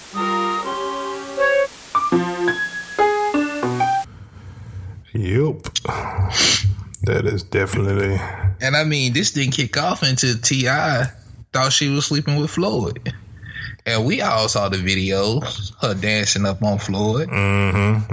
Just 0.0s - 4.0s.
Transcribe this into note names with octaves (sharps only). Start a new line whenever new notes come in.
G3 F4 A#4 D#6
C#4 G4 C6
C5 C#5
D6
F3
G#6
G#4
D4
B2
G5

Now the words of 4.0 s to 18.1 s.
Yep. That is definitely. And I mean, this didn't kick off until T.I thought she was sleeping with Floyd. And we all saw the video, her dancing up on Floyd. Mm-hmm.